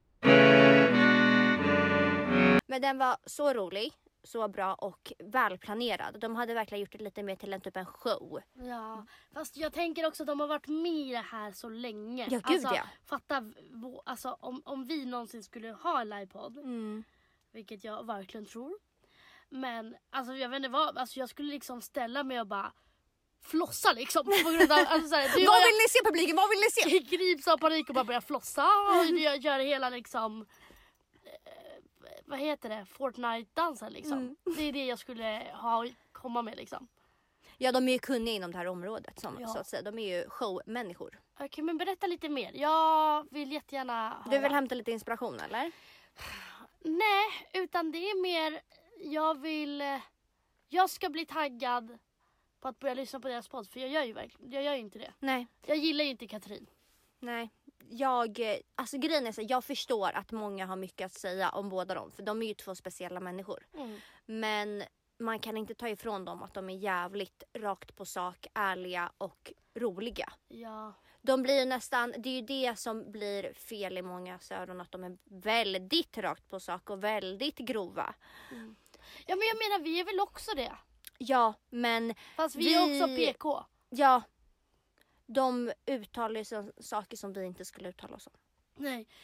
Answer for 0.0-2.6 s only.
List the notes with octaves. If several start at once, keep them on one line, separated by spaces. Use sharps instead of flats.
C#3 E3 A3 C#4
B2 G#3 D4 F#4
F#2 D3 G#3 D4
E2 C#3 F#3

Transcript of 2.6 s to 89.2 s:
Men den var så rolig, så bra och välplanerad. De hade verkligen gjort det lite mer till en typ en show. Ja, fast jag tänker också att de har varit med i det här så länge. Ja, gud, alltså, ja. Fatta, alltså, om, om vi någonsin skulle ha en livepodd, Mm. vilket jag verkligen tror. Men alltså, jag vet inte vad, alltså, jag skulle liksom ställa mig och bara flossa liksom. På grund av, alltså, så här, det Vad vill ni se publiken? Vad vill ni se? grips av panik och bara börjar flossa och jag gör hela liksom vad heter det? Fortnite-dansen liksom. Mm. Det är det jag skulle ha komma med liksom. Ja de är ju kunniga inom det här området som, Ja. så att säga. De är ju showmänniskor. Okej men berätta lite mer. Jag vill jättegärna höra. Du vill hämta lite inspiration eller? Nej, utan det är mer jag vill jag ska bli taggad på att börja lyssna på deras podd för jag gör ju verkligen jag gör ju inte det. Nej. Jag gillar ju inte Katrin. Nej. Jag, eh, alltså grejen är så jag förstår att många har mycket att säga om båda dem för de är ju två speciella människor. Mm. Men man kan inte ta ifrån dem att de är jävligt rakt på sak, ärliga och roliga. Ja. De blir nästan, det är ju det som blir fel i många öron att de är väldigt rakt på sak och väldigt grova. ja men jag menar vi är väl också det. Ja men Fast vi, är också PK. Ja. De uttalar så- saker som vi inte skulle uttala oss om. Nej.